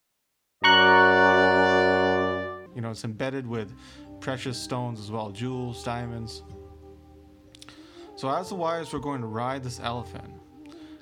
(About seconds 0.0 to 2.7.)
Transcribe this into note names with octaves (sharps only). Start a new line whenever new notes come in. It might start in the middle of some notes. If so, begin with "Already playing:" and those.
F#2 D5 A#5 C#6 F#6